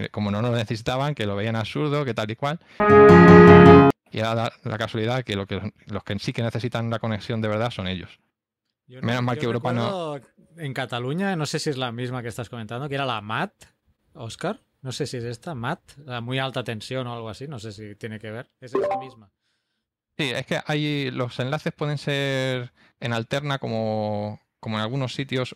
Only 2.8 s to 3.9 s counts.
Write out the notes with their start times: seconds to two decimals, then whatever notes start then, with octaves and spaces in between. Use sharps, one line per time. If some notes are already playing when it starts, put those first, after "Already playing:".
Already playing: G#3
2.89 C#3
3.09 F3
3.28 F3
3.47 C#3
3.66 C#3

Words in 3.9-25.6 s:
y era la, la casualidad que, lo que los que sí que necesitan la conexión de verdad son ellos. Menos mal que Europa no- En Cataluña, no sé si es la misma que estás comentando, que era la MAT, Oscar. No sé si es esta, MAT, la muy alta tensión o algo así, no sé si tiene que ver. Es esa misma. Sí, es que hay los enlaces pueden ser en alterna como, como en algunos sitios